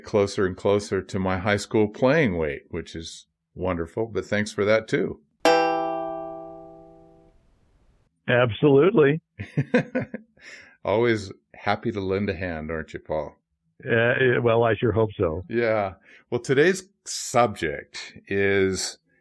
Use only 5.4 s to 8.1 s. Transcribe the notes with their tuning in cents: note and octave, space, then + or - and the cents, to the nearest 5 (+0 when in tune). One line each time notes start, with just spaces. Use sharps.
E3 +0 G4 +0